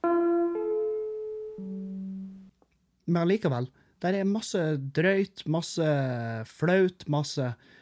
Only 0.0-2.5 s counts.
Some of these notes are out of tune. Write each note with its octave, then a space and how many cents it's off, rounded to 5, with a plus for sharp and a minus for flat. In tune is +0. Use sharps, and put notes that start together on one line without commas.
F4 -35
A4 -35
G3 -40